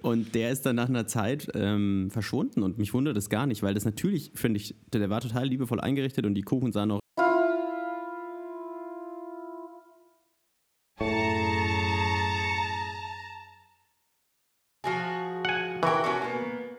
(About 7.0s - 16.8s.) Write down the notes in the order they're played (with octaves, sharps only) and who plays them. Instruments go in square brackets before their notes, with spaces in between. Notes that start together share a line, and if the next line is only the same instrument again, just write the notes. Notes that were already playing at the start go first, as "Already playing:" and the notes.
[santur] E4 F4
[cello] F#2 G#4 [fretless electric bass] A2 [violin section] A5 A#5 [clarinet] C#6
[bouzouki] F3 F#4 G#4
[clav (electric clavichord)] F#5 G#5
[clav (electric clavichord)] E3 [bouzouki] F#4 A#4 G5
[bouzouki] C#4 D4 F#4
A#3 B3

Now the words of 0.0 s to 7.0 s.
Und der ist dann nach einer Zeit ähm, verschwunden und mich wundert das gar nicht, weil das natürlich, finde ich, der war total liebevoll eingerichtet und die Kuchen sahen auch